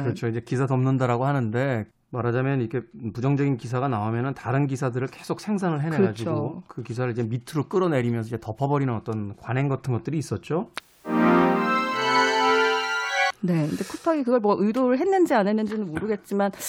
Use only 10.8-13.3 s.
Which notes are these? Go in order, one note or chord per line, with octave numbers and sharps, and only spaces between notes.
F3 G3 A#3 C4 D#4 G4
C5 E6
C3 A4 B5 F#6 G6 C#7
A4 G5 B5 F6
F6 B6
C#5 F#5 G5 C#6 B6